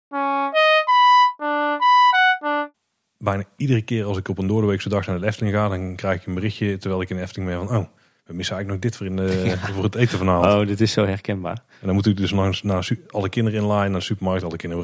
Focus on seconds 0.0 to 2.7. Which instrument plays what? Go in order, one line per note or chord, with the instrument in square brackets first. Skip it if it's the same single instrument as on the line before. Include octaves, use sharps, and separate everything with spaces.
[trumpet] C#4
D#5
B5
D4
B5
F#5
D4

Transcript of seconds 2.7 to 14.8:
bijna iedere keer als ik op een doordeweekse dag naar de Efteling ga, dan krijg ik een berichtje terwijl ik in de Efteling ben van, oh, we missen eigenlijk nog dit voor, in de, voor het eten vanavond. Oh, dit is zo herkenbaar. En dan moet ik dus langs naar alle kinderen inlaaien, naar de supermarkt, alle kinderen